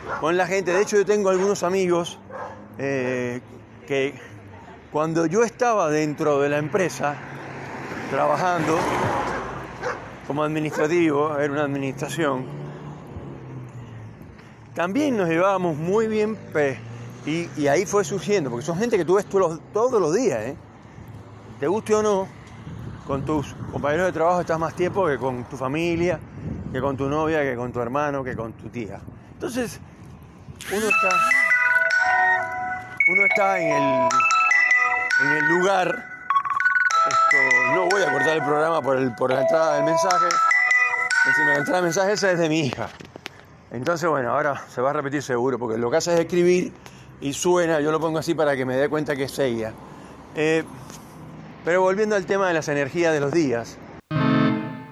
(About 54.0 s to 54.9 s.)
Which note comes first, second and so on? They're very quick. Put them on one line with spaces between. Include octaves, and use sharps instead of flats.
D#3 C3 A3